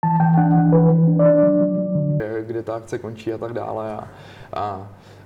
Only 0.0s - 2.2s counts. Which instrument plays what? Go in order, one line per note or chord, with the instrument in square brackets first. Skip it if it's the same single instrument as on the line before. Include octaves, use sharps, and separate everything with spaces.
[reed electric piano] E3 A5
E3 G5
D4 F#5
E3
E3 B4
E3
D4
D5
D4
F#3
F#3
F#3
D3